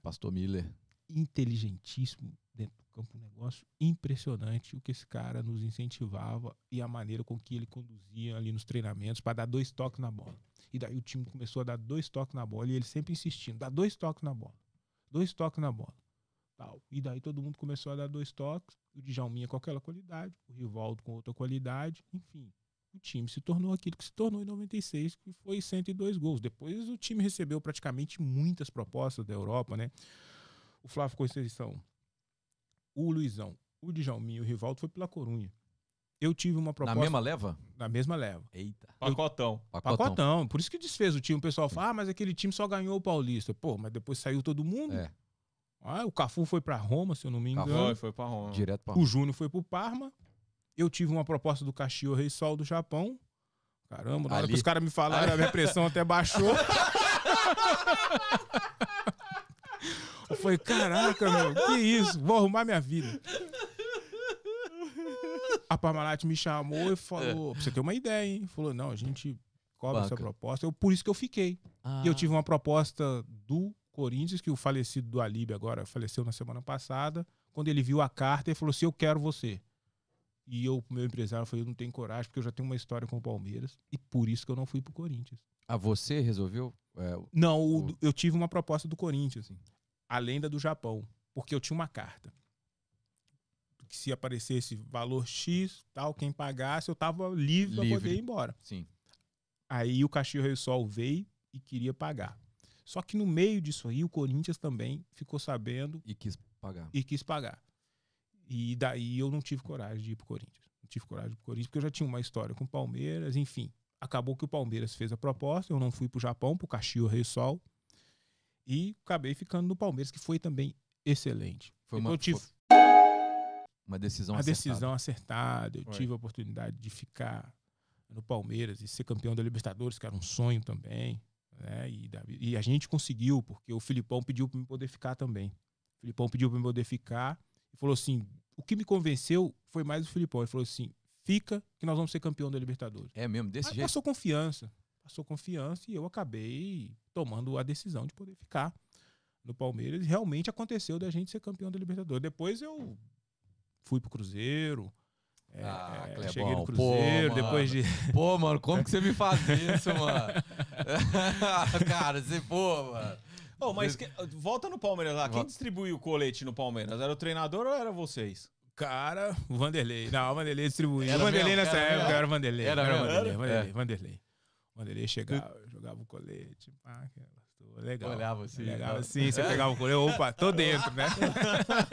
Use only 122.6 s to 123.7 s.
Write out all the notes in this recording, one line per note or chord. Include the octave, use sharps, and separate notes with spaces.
D#4 G#4 F#5